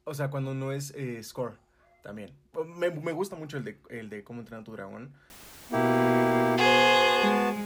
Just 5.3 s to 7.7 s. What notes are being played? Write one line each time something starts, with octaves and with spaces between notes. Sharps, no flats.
B2 A#3 E4 G4
B3 F#4 G#4 C5 A5
G#3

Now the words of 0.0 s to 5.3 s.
O sea, cuando no es eh, score también. Me, me gusta mucho el de, el de Cómo entrenar a tu dragón,